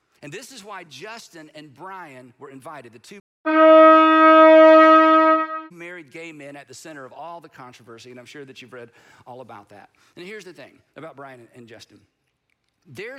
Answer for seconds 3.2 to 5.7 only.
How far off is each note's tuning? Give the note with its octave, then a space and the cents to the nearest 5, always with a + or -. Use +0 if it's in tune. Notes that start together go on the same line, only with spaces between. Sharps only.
D#4 +35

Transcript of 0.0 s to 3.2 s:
And this is why Justin and Brian were invited, the two